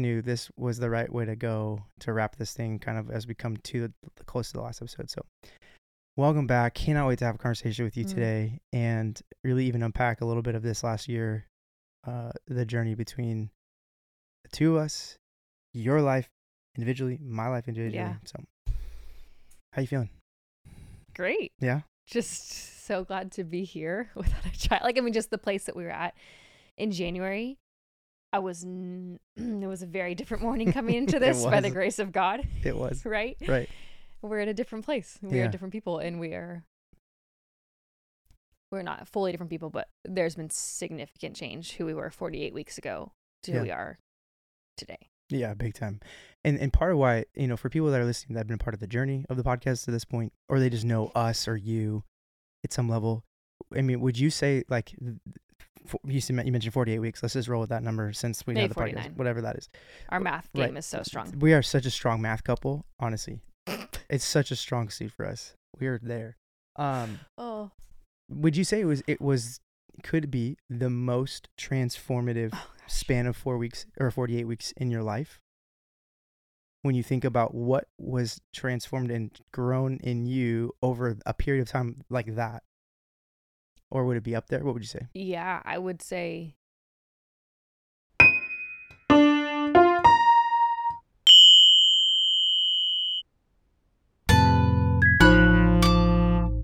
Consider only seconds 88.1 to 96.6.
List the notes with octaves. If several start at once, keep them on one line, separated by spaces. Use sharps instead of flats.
D#7
D4
F4
A#5
F#7 G7
F2 A2 C3 B4 A5
G#6 B6
A1 F3 D#4 C5 C#5 B5 F#6
A5 D6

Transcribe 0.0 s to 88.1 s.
knew this was the right way to go to wrap this thing, kind of as we come to the, the close to the last episode. So, welcome back. Cannot wait to have a conversation with you Mm. today and really even unpack a little bit of this last year, uh, the journey between the two of us, your life individually, my life individually. Yeah. So, how you feeling? Great. Yeah. Just so glad to be here without a child. Like, I mean, just the place that we were at in January. I was, n- it was a very different morning coming into this by the grace of God, It was right? right. We're in a different place. We Yeah. are different people, and we are, we're not fully different people, but there's been significant change who we were 48 weeks ago to Yeah. who we are today. Yeah, big time. And and part of why, you know, for people that are listening that have been part of the journey of the podcast to this point, or they just know us or you at some level, I mean, would you say like you mentioned 48 weeks. Let's just roll with that number since we know the 49. podcast, whatever that is. Our math Right. game is so strong. We are such a strong math couple, honestly. It's such a strong suit for us. We are there. Um, Oh, would you say it was it was could be the most transformative oh span of 4 weeks or 48 weeks in your life? When you think about what was transformed and grown in you over a period of time like that, or would it be up there? What would you say? Yeah, I would say